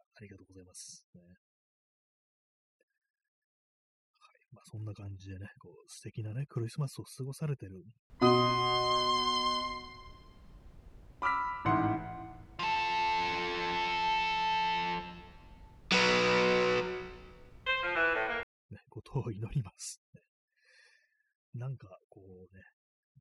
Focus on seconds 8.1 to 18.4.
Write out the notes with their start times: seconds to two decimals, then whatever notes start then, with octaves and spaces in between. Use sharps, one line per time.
8.21 B2 C6 D#6
11.22 B5 D6 E6 F6 B6
11.65 A1 G#2 E4 F#5 C6 C#7
12.59 F3 A4
15.92 F#3 B3
17.67 C5
17.83 F3
17.96 E3
18.15 A2
18.28 A#3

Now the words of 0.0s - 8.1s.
ありがとうございます。ねまあ、そんな感じでね、こう素敵なね、クリスマスを過ごされてる、